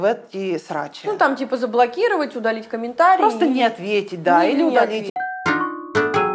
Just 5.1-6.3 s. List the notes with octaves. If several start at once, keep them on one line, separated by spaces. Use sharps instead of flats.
F#5 G6
D4 D#4 F4
C#6
A3 B3 D4
F#3 G#4 G5 E6 D#7